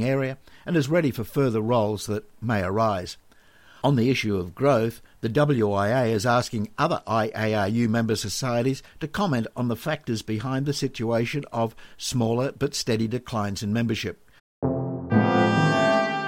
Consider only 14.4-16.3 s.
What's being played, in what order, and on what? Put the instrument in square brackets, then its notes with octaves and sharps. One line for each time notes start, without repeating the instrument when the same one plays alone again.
[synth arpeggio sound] F2 C3
[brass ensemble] F2 F3 B3 [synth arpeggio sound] A2 G#3 [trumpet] G4
[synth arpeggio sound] D#3 [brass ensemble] G#3 A3 C#4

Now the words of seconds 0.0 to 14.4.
area and is ready for further roles that may arise. On the issue of growth, the WIA is asking other IARU member societies to comment on the factors behind the situation of smaller but steady declines in membership.